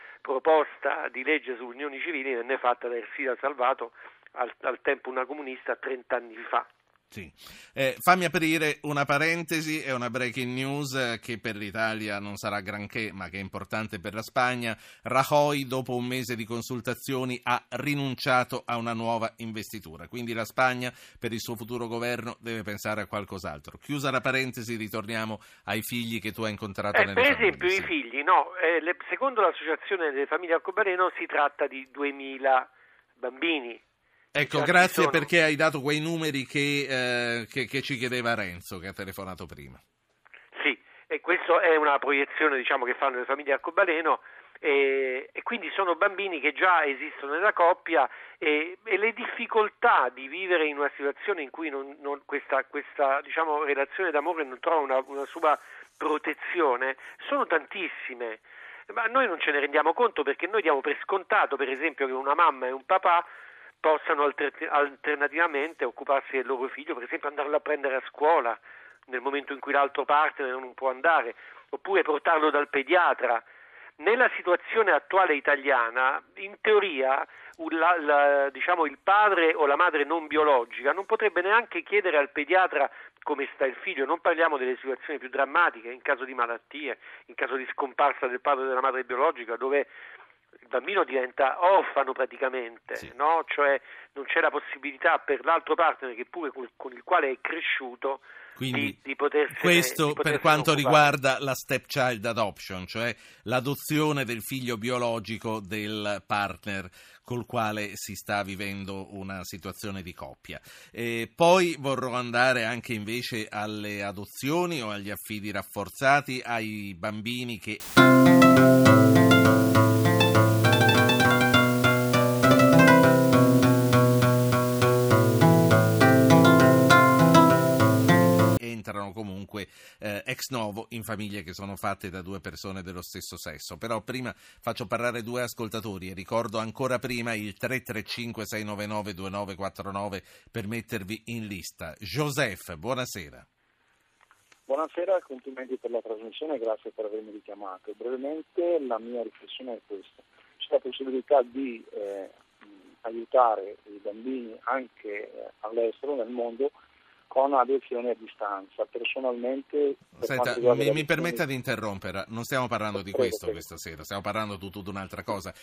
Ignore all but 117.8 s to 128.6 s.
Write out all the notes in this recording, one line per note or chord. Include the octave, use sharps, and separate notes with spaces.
C3 F4
F3
E5
C3
A2 E5
F3
F5
A2
A2
F3
A5
A2
B2 G5
A5
G5
A5
B2 G5
A5
B2 G5
F5
G5
B2 F5
B2 F5
B2 D5
C3 E5
D5
E5
E3
C5
B4
C3
B2
B2
B2
B2
B2
B2
A2
E3
A2
C3 G4
E3
F4
C3
C3 F4
E3
E4
C3
A2
F3
A2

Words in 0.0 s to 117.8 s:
proposta di legge su unioni civili venne fatta da Ersida Salvato al, al tempo una comunista 30 anni fa. Sì. Eh, fammi aprire una parentesi e una breaking news eh, che per l'Italia non sarà granché, ma che è importante per la Spagna. Rajoy, dopo un mese di consultazioni, ha rinunciato a una nuova investitura. Quindi la Spagna, per il suo futuro governo, deve pensare a qualcos'altro. Chiusa la parentesi, ritorniamo ai figli che tu hai incontrato eh, nelle Per famiglie. esempio, sì. i figli, no. Eh, le, secondo l'Associazione delle famiglie Arcobaleno si tratta di 2000 bambini Ecco, grazie sono... perché hai dato quei numeri che, eh, che, che, ci chiedeva Renzo, che ha telefonato prima. Sì, e questa è una proiezione diciamo, che fanno le famiglie arcobaleno e, e, quindi sono bambini che già esistono nella coppia e, e, le difficoltà di vivere in una situazione in cui non, non questa, questa diciamo, relazione d'amore non trova una, una sua protezione sono tantissime ma noi non ce ne rendiamo conto perché noi diamo per scontato per esempio che una mamma e un papà possano alter- alternativamente occuparsi del loro figlio, per esempio andarlo a prendere a scuola nel momento in cui l'altro partner non può andare, oppure portarlo dal pediatra. Nella situazione attuale italiana, in teoria, la, la, diciamo, il padre o la madre non biologica non potrebbe neanche chiedere al pediatra come sta il figlio, non parliamo delle situazioni più drammatiche, in caso di malattie, in caso di scomparsa del padre o della madre biologica, dove il bambino diventa orfano praticamente, sì. no? cioè non c'è la possibilità per l'altro partner che pure con il quale è cresciuto quindi di, di potersene, questo di per quanto occupare. riguarda la stepchild adoption, cioè l'adozione del figlio biologico del partner col quale si sta vivendo una situazione di coppia. E poi vorrò andare anche invece alle adozioni o agli affidi rafforzati ai bambini che